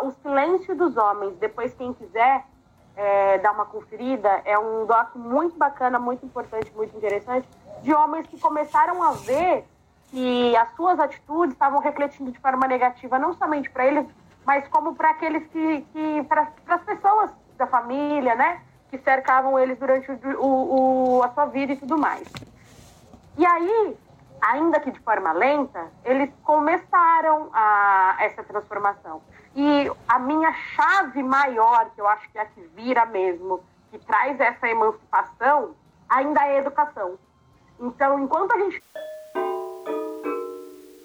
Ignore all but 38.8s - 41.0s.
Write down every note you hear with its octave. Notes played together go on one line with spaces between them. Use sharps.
D#5
C#4 F#4 G4 A4 E5 B5
D#4 F4 A4 D#5 D#6
D4 F#4 G#4 A#4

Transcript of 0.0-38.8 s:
O Silêncio dos Homens. Depois, quem quiser é, dar uma conferida, é um doc muito bacana, muito importante, muito interessante, de homens que começaram a ver que as suas atitudes estavam refletindo de forma negativa, não somente para eles, mas como para aqueles que, que para as pessoas da família, né, que cercavam eles durante o, o, o, a sua vida e tudo mais. E aí, ainda que de forma lenta, eles começaram a, essa transformação. E a minha chave maior, que eu acho que é a que vira mesmo, que traz essa emancipação, ainda é a educação. Então, enquanto a gente